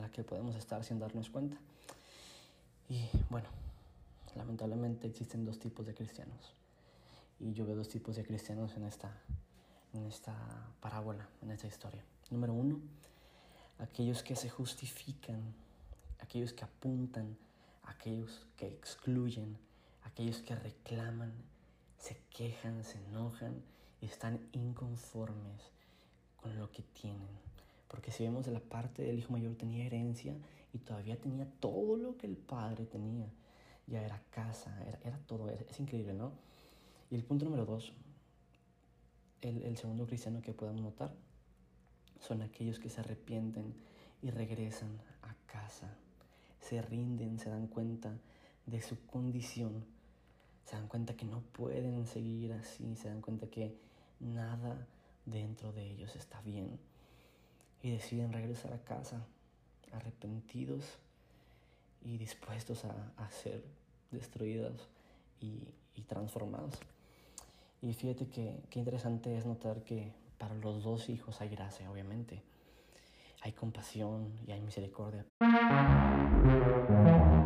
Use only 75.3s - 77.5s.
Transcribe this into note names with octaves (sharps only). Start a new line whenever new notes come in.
A#3
C#3
C#2
F#1
C3
B2
G#2
E3
D#2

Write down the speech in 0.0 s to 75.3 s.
la que podemos estar sin darnos cuenta. Y bueno, lamentablemente existen dos tipos de cristianos. Y yo veo dos tipos de cristianos en esta, en esta parábola, en esta historia. Número uno, aquellos que se justifican, aquellos que apuntan, aquellos que excluyen, aquellos que reclaman, se quejan, se enojan y están inconformes con lo que tienen. Porque si vemos la parte del hijo mayor tenía herencia y todavía tenía todo lo que el padre tenía. Ya era casa, era, todo, es increíble, ¿no? Y el punto número dos, el, el segundo cristiano que podemos notar, son aquellos que se arrepienten y regresan a casa. Se rinden, se dan cuenta de su condición, se dan cuenta que no pueden seguir así, se dan cuenta que nada dentro de ellos está bien y deciden regresar a casa arrepentidos y dispuestos a, ser destruidos y, transformados. Y fíjate que, qué interesante es notar que para los dos hijos hay gracia, obviamente. Hay compasión y hay misericordia,